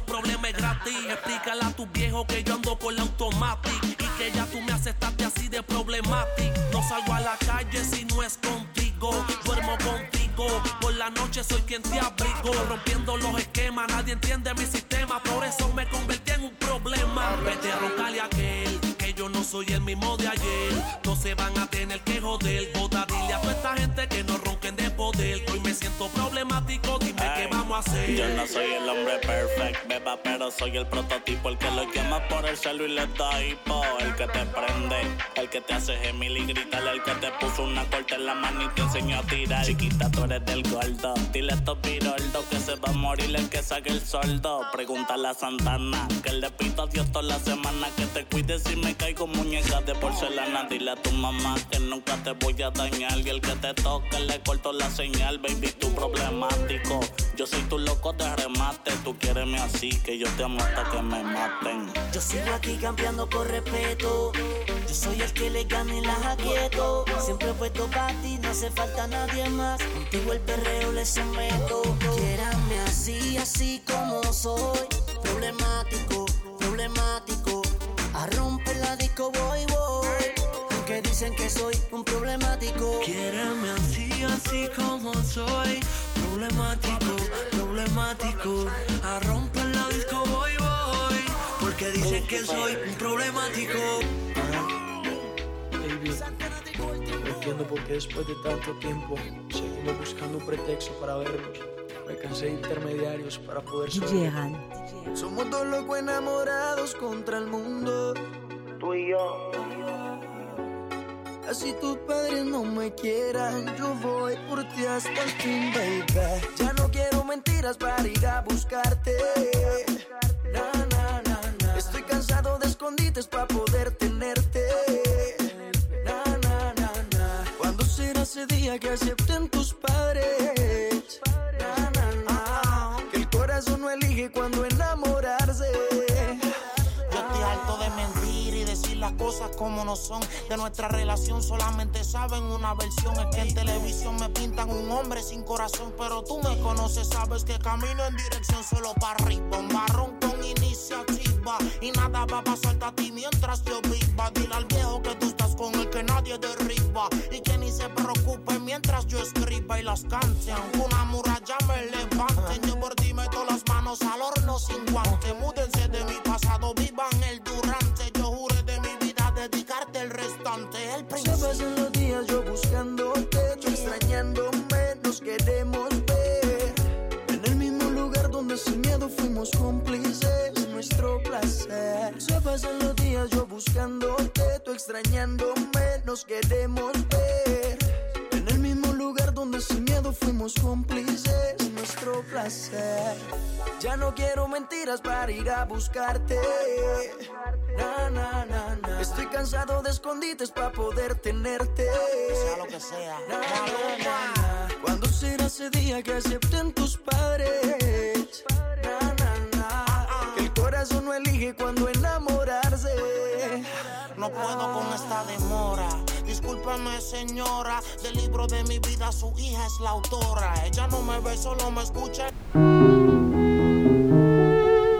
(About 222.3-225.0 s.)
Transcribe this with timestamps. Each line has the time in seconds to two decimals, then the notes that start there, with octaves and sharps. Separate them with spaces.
222.55 D#3 F#4
222.81 C3
223.07 E2
223.33 E2 G#4
223.59 E2
223.85 C3
224.11 D#3 A4
224.38 F#4
224.63 F#4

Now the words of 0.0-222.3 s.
problemas gratis. Explícale a tu viejo que yo ando con la automatic y que ya tú me aceptaste así de problemático. No salgo a la calle si no es contigo. Duermo contigo. Por la noche soy quien te abrigo. Rompiendo los esquemas, nadie entiende mi sistema. Por eso me convertí en un problema. Vete a roncarle a que no soy el mismo de ayer. No se van a tener que joder. Bota, dile a toda esta gente que no ronquen de poder. Hoy me siento problemático. Dime qué vamos a hacer. Yo no soy el hombre perfect, beba, pero soy el prototipo. El que lo llama por el celo y le da hipo. El que te prende, el que te hace gemil y gritar. El que te puso una corta en la mano y te enseñó a tirar. Chiquita, tú eres del gordo. Dile a estos piroldos que se va a morir el que saque el soldo. Pregúntale a Santana que le pito a Dios toda la semana. Que te cuides si me caigo muñeca de porcelana. Dile a tu mamá que nunca te voy a dañar. Y el que te toque le corto la señal, baby, tú problemático. Yo soy tu loco de remate. Tú quiereme así que yo te amo hasta que me maten. Yo sigo aquí campeando por respeto. Yo soy el que le gana y la jaqueto. Siempre he puesto para ti, no hace falta nadie más. Contigo el perreo le someto. Quiérame así, así como soy. Problemático, problemático. A romper la disco voy, voy. Aunque dicen que soy un problemático. Quiéreme así, así como soy. Problemático, problemático. A romper la disco voy, voy. Porque dicen que soy un problemático. Baby, no entiendo por qué después de tanto tiempo seguimos buscando un pretexto para vernos. Me cansé de intermediarios para poder saber. Somos dos locos enamorados contra el mundo. Tú y yo. Así tus padres no me quieran, yo voy por ti hasta el fin, baby. Ya no quiero mentiras para ir a buscarte. Na, na, na, na. Estoy cansado de escondites para poder tenerte. Na, na, na, na. ¿Cuándo será ese día que acepten tus padres? Elige cuando enamorarse. Yo estoy harto de mentir y decir las cosas como no son. De nuestra relación solamente saben una versión. Es que en televisión me pintan un hombre sin corazón. Pero tú me conoces, sabes que camino en dirección solo para arriba. Un marrón iniciativa. Y nada va a pasarte a ti mientras yo viva. Dile al viejo que tú estás con el que nadie derriba. Y que ni se preocupe mientras yo escriba y las cante. Aunque una muralla me levanten. Yo por ti meto las manos al horno sin guante. Múdense de mi pasado, vivan el durante. Yo juré de mi vida dedicarte el restante. El Se príncipe. pasan los días yo buscándote, tú extrañándome, nos queremos fuimos cómplices, nuestro placer. Se pasan los días yo buscándote, tú extrañándome, nos queremos ver. En el mismo lugar donde sin miedo fuimos cómplices, nuestro placer. Ya no quiero mentiras para ir a buscarte. Na, na, na, na. Estoy cansado de escondites para poder tenerte. Sea lo que sea. Na, na, na, na. ¿Cuándo será ese día que acepten tus padres? Na, corazón no elige cuando enamorarse. No puedo con esta demora. Discúlpame, señora, del libro de mi vida su hija es la autora. Ella no me ve, solo me escucha